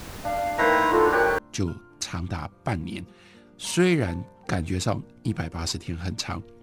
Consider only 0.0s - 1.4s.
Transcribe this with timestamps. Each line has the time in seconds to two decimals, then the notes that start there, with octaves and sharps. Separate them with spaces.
0.25 D4 F5
0.58 D#3 A3 E4 B4 C5 A#5
0.91 D4 F4 F#4 A4
1.12 D#3 G4 C#5 F#6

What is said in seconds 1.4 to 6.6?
就长达半年，虽然感觉上一百八十天很长，